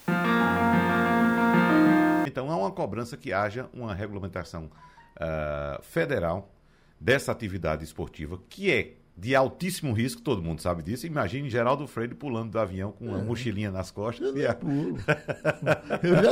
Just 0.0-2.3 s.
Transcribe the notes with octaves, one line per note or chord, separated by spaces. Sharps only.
F3
A#3
F#2
A#3
F3
A#3
A#3
A#3
A#3
F3
D#4
F3